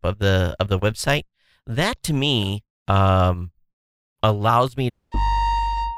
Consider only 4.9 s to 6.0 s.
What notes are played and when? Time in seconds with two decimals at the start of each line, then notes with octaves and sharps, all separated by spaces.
5.14 G1 A#5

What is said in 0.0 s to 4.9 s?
of the of the website. That to me um, allows me